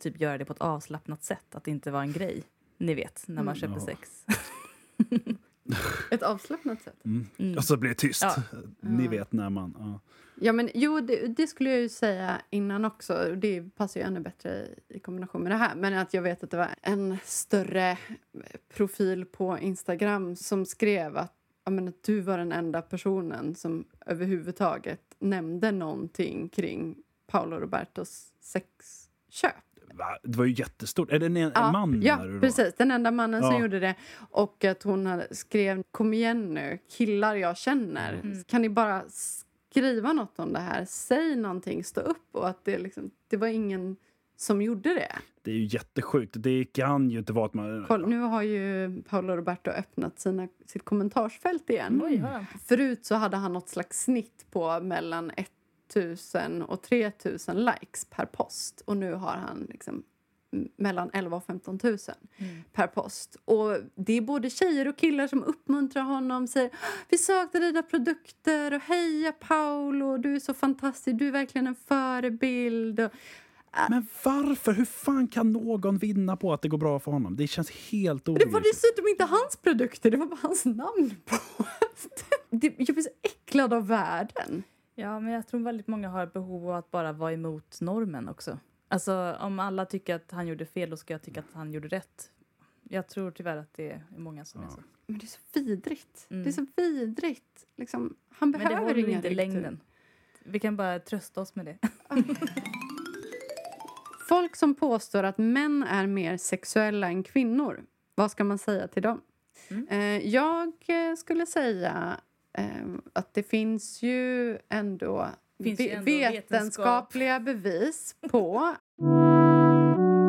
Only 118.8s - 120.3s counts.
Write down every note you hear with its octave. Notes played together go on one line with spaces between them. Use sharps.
D3 B3 E4
F#3 D4 F#4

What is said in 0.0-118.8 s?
typ göra det på ett avslappnat sätt, att det inte var en grej. Ni vet, när man köper Ja. sex. Ett avslappnat sätt. Mm. Och så blir det tyst. Ja. Ni vet när man... Ja. Ja, men jo, det, det skulle jag ju säga innan också. och Det passar ju ännu bättre i kombination med det här. Men att jag vet att det var en större profil på Instagram som skrev att, ja, men att du var den enda personen som överhuvudtaget nämnde någonting kring Paolo Robertos sexköp. Va? Det var ju jättestort. Är det en, en Ja, man? ja precis. Den enda mannen som Ja. gjorde det. Och att hon hade skrev kom igen nu, killar jag känner. Mm. Kan ni bara skriva något om det här? Säg någonting, stå upp. Och att det, liksom, det var ingen som gjorde det. Det är ju jättesjukt. Det kan ju inte vara att man... Koll, nu har ju Paolo Roberto öppnat sina, sitt kommentarsfält igen. Han? Förut så hade han något slags snitt på mellan 1000 och 3000 likes per post. Och nu har han liksom mellan 11 och 15 000 per post. Och det är både tjejer och killar som uppmuntrar honom. Säger vi saknar dina produkter och heja Paolo, du är så fantastisk, du är verkligen en förebild. Och, Men varför? Hur fan kan någon vinna på att det går bra för honom? Det känns helt det var dessutom inte hans produkter, det var bara hans namn på. Det- Jag blir så äcklad av världen. Ja, men jag tror väldigt många har behov av att bara vara emot normen också. Alltså om alla tycker att han gjorde fel, då ska jag tycka att han gjorde rätt. Jag tror tyvärr att det är många som är så. Men det är så vidrigt. Det är så vidrigt. Liksom, han Men det behöver håller inga inte i riktigt- längden. Vi kan bara trösta oss med det. Folk som påstår att män är mer sexuella än kvinnor, vad ska man säga till dem? Eh, jag skulle säga att det finns ju ändå, Finns ju ändå vetenskapliga bevis på